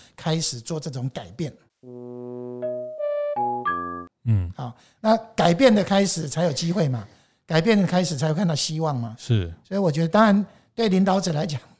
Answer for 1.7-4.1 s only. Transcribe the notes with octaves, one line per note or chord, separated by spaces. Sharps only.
B2
D#5
D5
B2 G#5
F2 D6 G#6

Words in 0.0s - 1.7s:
开始做这种改变？